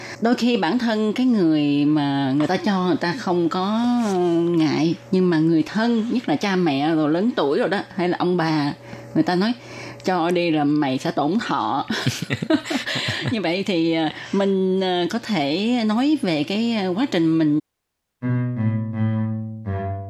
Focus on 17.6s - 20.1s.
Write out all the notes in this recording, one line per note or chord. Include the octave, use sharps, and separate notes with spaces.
B2
A2
A2
G2